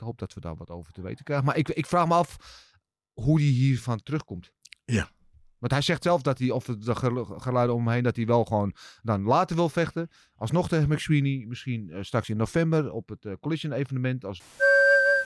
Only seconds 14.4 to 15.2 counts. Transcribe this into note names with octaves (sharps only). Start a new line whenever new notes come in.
C#5 G6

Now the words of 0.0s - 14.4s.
hoop dat we daar wat over te weten krijgen. Maar ik, ik vraag me af hoe hij hiervan terugkomt. Ja. Want hij zegt zelf dat hij, of de gelu- geluiden om hem heen, dat hij wel gewoon dan later wil vechten. Alsnog tegen McSweeney. Misschien straks in november op het Collision evenement. Als